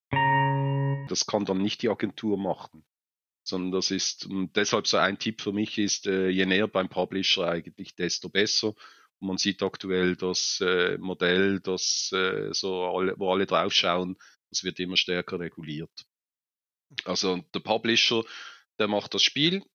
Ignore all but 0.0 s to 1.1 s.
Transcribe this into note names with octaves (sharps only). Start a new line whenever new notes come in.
C#3 A#5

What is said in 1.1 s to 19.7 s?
das kann dann nicht die Agentur machen. Sondern das ist, und deshalb so ein Tipp für mich ist, äh, je näher beim Publisher eigentlich, desto besser. Und man sieht aktuell das äh, Modell, das äh, so alle, wo alle draufschauen, das wird immer stärker reguliert. Also der Publisher, der macht das Spiel,